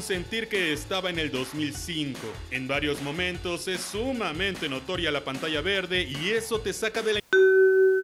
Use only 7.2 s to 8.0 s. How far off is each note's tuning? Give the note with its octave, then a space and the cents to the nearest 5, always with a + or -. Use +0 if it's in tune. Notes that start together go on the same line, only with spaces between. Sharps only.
F#4 +45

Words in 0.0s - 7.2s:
sentir que estaba en el 2005. En varios momentos es sumamente notoria la pantalla verde y eso te saca de la